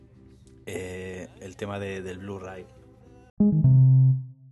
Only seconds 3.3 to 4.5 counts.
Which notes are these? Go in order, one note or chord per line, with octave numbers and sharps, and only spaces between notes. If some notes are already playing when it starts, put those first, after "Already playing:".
G#3
D#3
C3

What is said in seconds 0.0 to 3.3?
eh, el tema del Blu-ray.